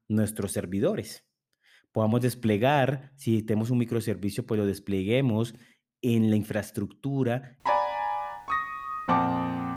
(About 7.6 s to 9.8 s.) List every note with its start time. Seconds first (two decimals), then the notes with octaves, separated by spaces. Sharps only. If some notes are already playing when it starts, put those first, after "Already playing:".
7.66 D5 F#5 G#5 A#5 B5
8.48 C#6 D#6 A#6
9.08 F2 A#2 C4 F#5 A5 D6